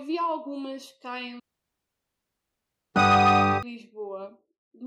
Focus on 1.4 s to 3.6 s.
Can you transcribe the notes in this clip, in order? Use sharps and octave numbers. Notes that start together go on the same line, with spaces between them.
G2 D3 G4 F#5 D#6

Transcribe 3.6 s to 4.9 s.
Lisboa do